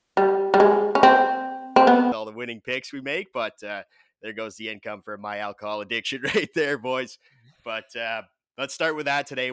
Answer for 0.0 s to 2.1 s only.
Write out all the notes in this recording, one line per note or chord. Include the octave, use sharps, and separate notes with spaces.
G3
G3
G#3
C#4
C4
C4
B3